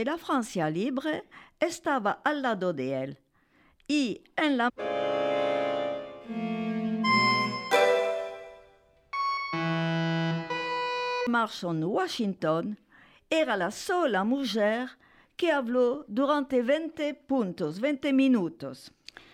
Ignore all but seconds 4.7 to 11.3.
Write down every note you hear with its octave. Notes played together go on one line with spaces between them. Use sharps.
A2 C#3 G#3 C4 F4 D5
F3 A3 A#3
B2 F#3 G#3 C6
G4 B4 D5 E5
C#6
E3
B4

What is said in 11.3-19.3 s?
marcha en Washington, era la sola mujer que habló durante 20 puntos, 20 minutos.